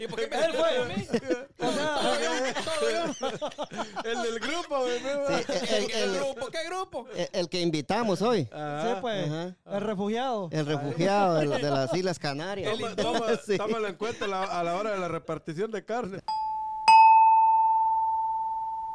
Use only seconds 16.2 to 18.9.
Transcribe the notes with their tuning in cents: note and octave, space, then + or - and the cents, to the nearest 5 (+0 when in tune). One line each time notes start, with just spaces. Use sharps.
A5 -20
A5 +20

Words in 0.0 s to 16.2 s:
¿Y por qué me Él fue. a? O sea. El del grupo. Sí, el, ¿Qué el- grupo? ¿Qué grupo? el- el que invitamos hoy, sí, pues. Ajá. El refugiado. el refugiado de, de las Islas Canarias. El Toma, Sí. tómalo en cuenta la- a la hora de la repartición de carne.